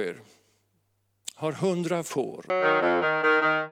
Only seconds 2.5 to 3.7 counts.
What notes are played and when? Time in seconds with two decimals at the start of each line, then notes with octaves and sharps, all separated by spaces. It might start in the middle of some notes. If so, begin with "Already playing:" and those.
Already playing: F#3
2.62 D#3
2.82 F2
3.02 D#3
3.22 D#3
3.41 D#3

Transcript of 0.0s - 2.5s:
er har hundra får